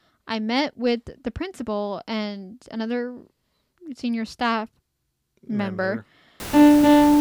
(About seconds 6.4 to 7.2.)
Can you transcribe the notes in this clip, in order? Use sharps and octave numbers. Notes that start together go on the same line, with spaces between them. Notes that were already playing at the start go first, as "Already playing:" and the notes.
D4
D4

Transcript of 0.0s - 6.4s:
I met with the principal and another senior staff member.